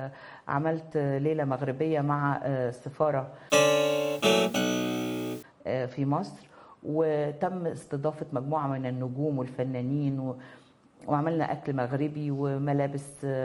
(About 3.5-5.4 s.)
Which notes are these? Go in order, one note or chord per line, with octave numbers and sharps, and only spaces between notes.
D3 C#4 C5 D5
A#2 E3 F#3 A3
B1 F#5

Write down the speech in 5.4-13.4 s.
في مصر. وتم استضافة مجموعة من النجوم والفنانين وعملنا أكل مغربي وملابس